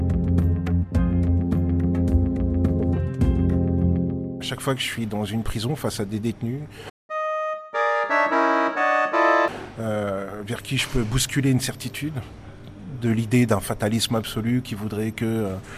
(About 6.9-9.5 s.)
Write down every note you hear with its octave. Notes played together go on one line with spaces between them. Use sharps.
D#5
G#4 A#4 D5
D4 D#4 C#5 E5
C#4 D#4 E4 A#4
D4 C#5 D#5 F#5 A5
E4 F4 A4 D5 D#5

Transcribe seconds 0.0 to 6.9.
Chaque fois que je suis dans une prison face à des détenus